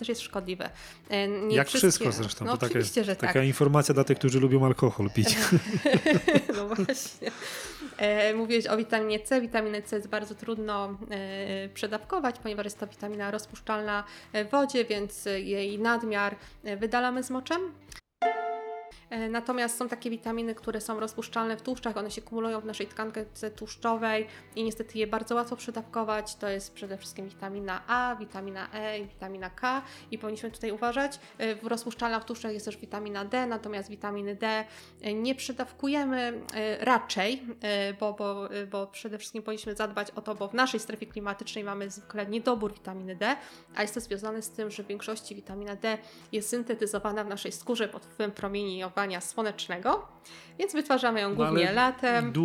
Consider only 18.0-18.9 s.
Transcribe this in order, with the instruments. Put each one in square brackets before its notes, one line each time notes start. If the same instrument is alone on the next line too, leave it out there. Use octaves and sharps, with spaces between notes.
[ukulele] A4 F5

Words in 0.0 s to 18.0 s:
też jest szkodliwy. E, nie Jak wszystkie... wszystko zresztą. No, to taka, że taka tak. informacja dla tych, którzy lubią alkohol pić. no właśnie. E, mówiłeś o witaminie C. Witaminę C jest bardzo trudno e, przedawkować, ponieważ jest to witamina rozpuszczalna w wodzie, więc jej nadmiar wydalamy z moczem.